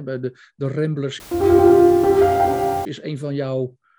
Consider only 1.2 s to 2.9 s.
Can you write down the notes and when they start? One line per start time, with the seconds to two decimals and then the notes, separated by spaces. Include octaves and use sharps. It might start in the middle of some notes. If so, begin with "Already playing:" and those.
1.31 F4
1.40 G4
1.49 F4
1.58 G4
1.67 F4
2.04 G4
2.21 F5
2.40 G5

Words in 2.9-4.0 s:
is een van jouw,